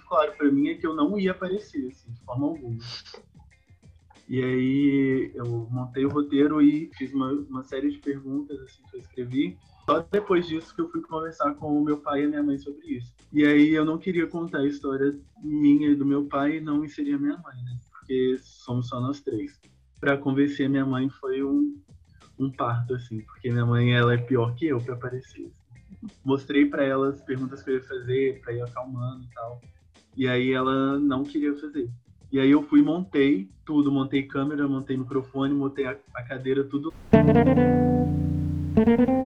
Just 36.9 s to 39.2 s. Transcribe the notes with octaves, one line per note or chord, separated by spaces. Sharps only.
F2 D3 A3
A3
A#3
C4
B3
A3
A#3
B3
C4